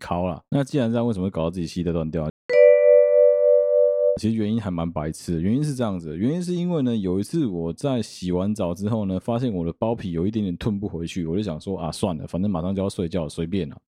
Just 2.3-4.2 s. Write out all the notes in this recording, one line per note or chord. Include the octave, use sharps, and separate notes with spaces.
B4 D5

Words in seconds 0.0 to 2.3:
靠了，那既然这样，为什么会搞到自己系带断掉啊？